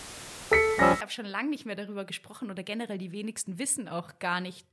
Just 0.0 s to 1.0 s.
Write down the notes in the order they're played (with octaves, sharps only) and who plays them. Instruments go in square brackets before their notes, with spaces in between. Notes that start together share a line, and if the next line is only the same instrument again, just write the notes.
[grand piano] A4 B6 C#7
[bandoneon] F3 G3 C#4 [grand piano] E6 A#6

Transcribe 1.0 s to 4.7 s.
habe schon lange nicht mehr darüber gesprochen oder generell die wenigsten wissen auch gar nicht,